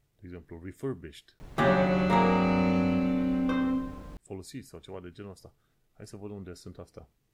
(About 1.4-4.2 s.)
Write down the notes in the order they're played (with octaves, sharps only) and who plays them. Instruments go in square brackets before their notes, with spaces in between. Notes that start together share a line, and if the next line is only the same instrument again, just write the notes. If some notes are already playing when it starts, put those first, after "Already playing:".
[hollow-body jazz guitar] D#2 C#3 [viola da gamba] F#3 D4 [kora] G4 G#4 F#5
[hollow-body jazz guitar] G2 A#4 [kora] A#3 G#4 [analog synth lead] C4
[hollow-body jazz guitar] C5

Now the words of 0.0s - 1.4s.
De exemplu, refurbished,